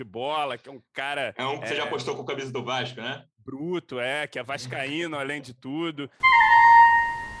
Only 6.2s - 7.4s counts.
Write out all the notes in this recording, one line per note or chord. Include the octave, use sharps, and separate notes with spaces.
C6
A#5
A5
A#5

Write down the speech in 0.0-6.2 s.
bola, que é um cara É um que é, você já postou com a camisa do Vasco, né? Bruto, é, que é vascaíno além de tudo.